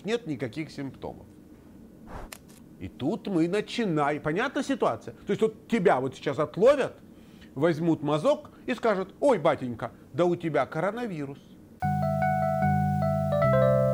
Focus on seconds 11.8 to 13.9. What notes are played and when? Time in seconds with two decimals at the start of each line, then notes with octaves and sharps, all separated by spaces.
11.82 F#2 D3 G3 F#5
12.02 E5
12.22 F#5
12.42 E5
12.62 F#2 D3 G3 F#5
13.02 E5
13.32 D5
13.41 C2 C3 G3 E5
13.53 C5
13.62 D5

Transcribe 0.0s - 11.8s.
нет никаких симптомов. И тут мы начинаем. Понятна ситуация? То есть вот тебя вот сейчас отловят, возьмут мазок и скажут, ой, батенька, да у тебя коронавирус.